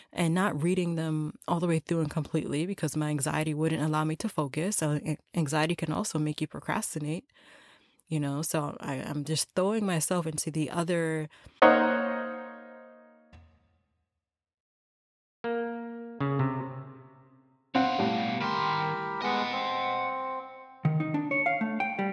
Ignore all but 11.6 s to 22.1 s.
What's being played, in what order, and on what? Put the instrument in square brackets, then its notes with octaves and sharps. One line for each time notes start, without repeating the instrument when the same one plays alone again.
[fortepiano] A#3 D#4 C5 C#5 D#5 F#5
[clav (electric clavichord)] A#3
C#3
C3
[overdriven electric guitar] B2 F5 [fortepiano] C4 F#5
[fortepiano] A2 G3
[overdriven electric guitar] D#3 C6 [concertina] G4 A#4 B5
[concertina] G#3 B3 [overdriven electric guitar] D#5 F#5
[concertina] C4
[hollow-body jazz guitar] D#3
D#4
D4
C#5
F5
A3
G5
G3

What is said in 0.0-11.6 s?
and not reading them all the way through and completely because my anxiety wouldn't allow me to focus. So anxiety can also make you procrastinate, you know, so I, I'm just throwing myself into the other